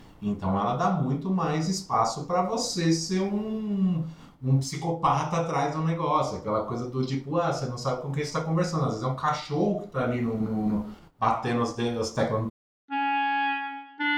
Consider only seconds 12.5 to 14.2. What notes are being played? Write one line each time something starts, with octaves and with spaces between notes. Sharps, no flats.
C#4
D4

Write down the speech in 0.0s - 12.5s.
Então ela dá muito mais espaço para você ser um um psicopata atrás do negócio, aquela coisa do tipo, ah, você não sabe com quem você está conversando. Às vezes é um cachorro que tá ali no, no- batendo as, as teclas no